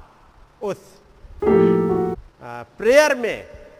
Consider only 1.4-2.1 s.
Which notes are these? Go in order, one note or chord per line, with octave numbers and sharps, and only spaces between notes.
G#4
A2 F3 A#3 G4 A4
F#4